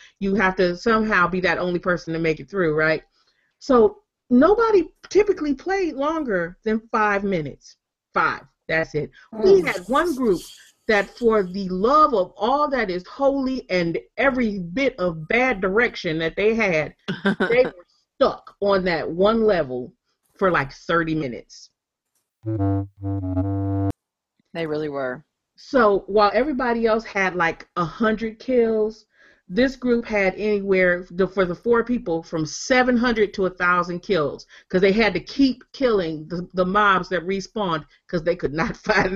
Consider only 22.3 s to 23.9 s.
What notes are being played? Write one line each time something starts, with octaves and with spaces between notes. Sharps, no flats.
A2
G2
G2
F#2
F#2
G2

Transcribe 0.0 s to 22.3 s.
you have to somehow be that only person to make it through, right? So nobody typically played longer than five minutes. Five. That's it. We had one group that, for the love of all that is holy and every bit of bad direction that they had, they were stuck on that one level for like 30 minutes.